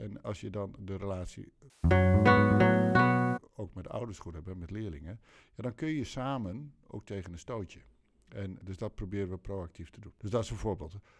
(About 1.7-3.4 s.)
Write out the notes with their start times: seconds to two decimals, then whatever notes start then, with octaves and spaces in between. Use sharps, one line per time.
1.84 E2
1.91 F#2 F#3
2.14 G#2
2.26 B3 F#4
2.37 G#2
2.51 G#2
2.60 A2 F#3
2.95 B2 B3 F#4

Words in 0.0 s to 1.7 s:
En als je dan de relatie